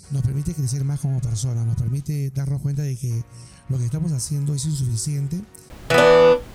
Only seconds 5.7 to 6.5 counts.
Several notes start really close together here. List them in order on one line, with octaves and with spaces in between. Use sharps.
E3 B3 D4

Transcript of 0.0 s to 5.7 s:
nos permite crecer más como personas, nos permite darnos cuenta de que lo que estamos haciendo es insuficiente,